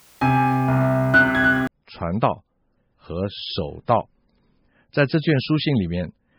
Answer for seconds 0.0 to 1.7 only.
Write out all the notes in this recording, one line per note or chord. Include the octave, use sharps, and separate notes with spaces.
C3 G#5
C2
C3 F#6
G#6
F#6